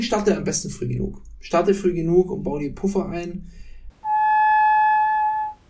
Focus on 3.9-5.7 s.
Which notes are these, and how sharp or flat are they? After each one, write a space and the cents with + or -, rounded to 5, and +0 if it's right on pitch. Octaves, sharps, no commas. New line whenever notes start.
A5 -45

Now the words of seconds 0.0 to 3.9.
starte am besten früh genug. Starte früh genug und baue die Puffer ein.